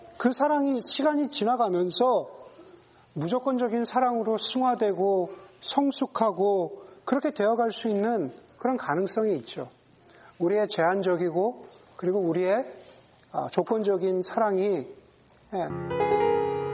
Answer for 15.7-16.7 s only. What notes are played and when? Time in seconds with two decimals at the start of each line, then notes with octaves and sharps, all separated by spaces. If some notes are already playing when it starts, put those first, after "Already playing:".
Already playing: F2 C#3 F3
15.90 B4
16.00 G#4
16.11 G#4
16.20 A#4